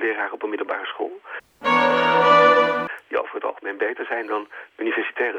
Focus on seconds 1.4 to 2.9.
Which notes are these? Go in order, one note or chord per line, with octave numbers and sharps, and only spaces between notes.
E3 B3 D4 A#4 C#5
A#4 C#5
B4 D5